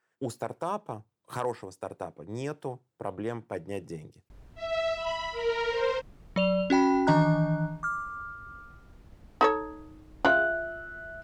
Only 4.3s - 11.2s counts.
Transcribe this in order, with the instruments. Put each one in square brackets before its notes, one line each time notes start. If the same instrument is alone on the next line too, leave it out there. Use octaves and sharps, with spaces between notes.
[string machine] E5
B5
A#4
C5
[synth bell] F#3 D5 F7
C#4 F#4 G5 B5
D#3 E3 D4 D#5 A#5 F#6
D6 F6
[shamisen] D#4 A4 C#5
[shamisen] F4 G5 [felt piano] E5 F#6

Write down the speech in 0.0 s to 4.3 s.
У стартапа, хорошего стартапа, нету проблем поднять деньги.